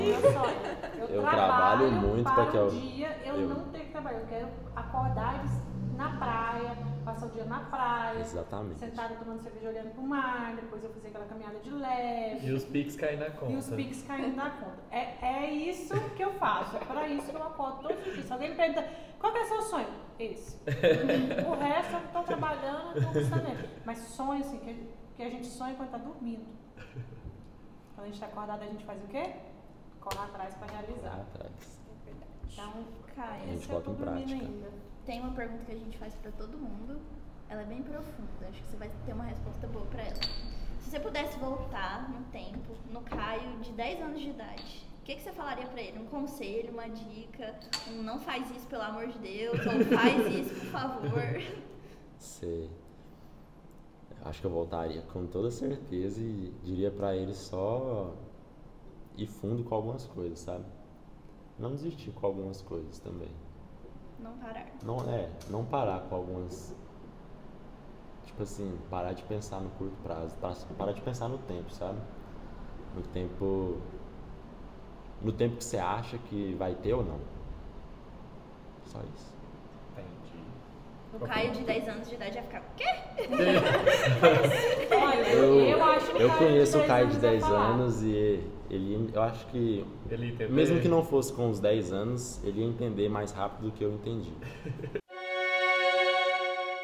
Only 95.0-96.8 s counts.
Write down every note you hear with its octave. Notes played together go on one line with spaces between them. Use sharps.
F#4 C#5 F#5 C#6